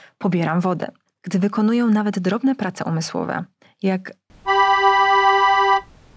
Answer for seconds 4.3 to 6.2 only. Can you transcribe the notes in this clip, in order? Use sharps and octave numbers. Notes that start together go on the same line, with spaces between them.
G4 B5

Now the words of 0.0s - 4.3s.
pobieram wodę. Gdy wykonuję nawet drobne prace umysłowe, jak